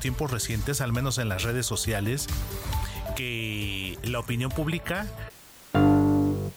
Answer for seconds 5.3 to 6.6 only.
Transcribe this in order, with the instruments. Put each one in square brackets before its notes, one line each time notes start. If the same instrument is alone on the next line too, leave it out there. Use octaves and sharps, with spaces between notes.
[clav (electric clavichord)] G1 F5 [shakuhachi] D4